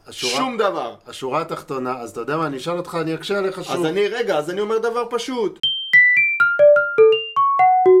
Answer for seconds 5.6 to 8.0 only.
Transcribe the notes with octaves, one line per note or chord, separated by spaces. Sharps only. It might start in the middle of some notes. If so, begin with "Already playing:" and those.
G7
B6
D7
F6
D5
F6
A4
F7
C#6
F#5
F#4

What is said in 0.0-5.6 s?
השורה- שום דבר. השורה התחתונה, אז אתה יודע מה, אני אשאל אותך, אני אקשה עליך שוב. אז אני, רגע, אז אני אומר דבר פשוט.